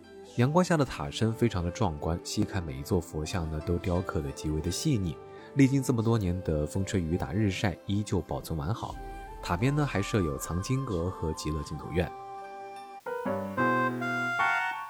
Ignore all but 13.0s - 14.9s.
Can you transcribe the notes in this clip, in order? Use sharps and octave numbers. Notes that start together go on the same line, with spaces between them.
A#4 B4
G2 C#5 D5
B2 E4 G#4 C5
F5
F#5 G5 A5 A#5 C#6